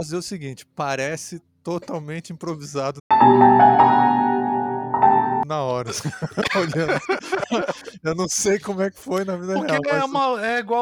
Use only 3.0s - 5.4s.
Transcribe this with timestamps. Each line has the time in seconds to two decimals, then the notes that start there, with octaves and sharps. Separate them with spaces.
3.11 A5
3.20 B2 G3 G#5 A#5
3.41 G5 A5
3.59 F#5 G#5
3.79 G#5 A#5
4.94 A#5
5.02 G5 A5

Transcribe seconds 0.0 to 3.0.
dizer o seguinte: parece totalmente improvisado